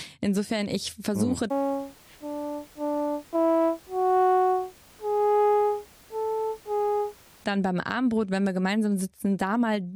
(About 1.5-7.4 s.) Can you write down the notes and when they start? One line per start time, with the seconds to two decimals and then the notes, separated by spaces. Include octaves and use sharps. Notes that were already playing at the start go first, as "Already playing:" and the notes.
Already playing: C#4
2.23 D4
2.78 D4
3.34 E4
3.89 F#4
5.02 G#4
6.13 A4
6.68 G#4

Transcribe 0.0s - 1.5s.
Insofern, ich versuche mhm.